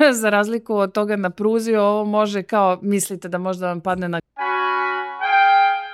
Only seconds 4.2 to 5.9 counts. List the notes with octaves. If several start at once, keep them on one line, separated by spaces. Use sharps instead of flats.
C#4 F#4 G#5 B5
G#4 F5 G5